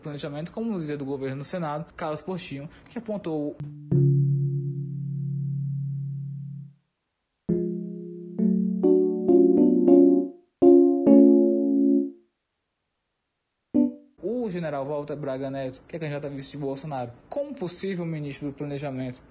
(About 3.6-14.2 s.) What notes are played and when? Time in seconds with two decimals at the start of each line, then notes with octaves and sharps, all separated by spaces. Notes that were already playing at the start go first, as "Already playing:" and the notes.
Already playing: D3
3.92 C#3 F3
7.49 F3 G#3
8.39 F#3 A3
8.83 D4 F#4
9.28 C#4 F4
9.57 B3 D4
9.88 C#4 F4
10.62 C#4 F4
11.07 A3 C#4
13.75 B3 D4